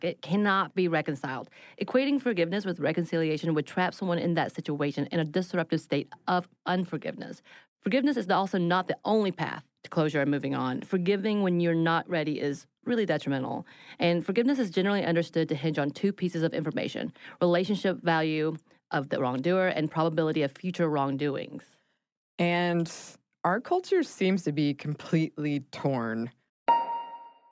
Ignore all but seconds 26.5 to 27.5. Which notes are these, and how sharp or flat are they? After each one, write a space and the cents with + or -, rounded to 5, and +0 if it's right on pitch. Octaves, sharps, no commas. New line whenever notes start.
A#5 +5